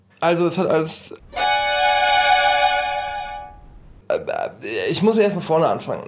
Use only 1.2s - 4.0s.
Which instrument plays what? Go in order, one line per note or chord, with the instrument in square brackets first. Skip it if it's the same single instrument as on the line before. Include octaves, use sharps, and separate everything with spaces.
[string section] D5 F#5 G#5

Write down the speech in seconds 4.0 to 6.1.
Äh, ich muss erstmal vorne anfangen.